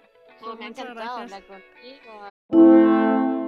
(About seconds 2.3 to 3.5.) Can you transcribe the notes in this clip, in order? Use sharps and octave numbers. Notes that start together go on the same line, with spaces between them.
A3 C4 E4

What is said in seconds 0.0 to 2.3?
pues me ha encantado hablar contigo.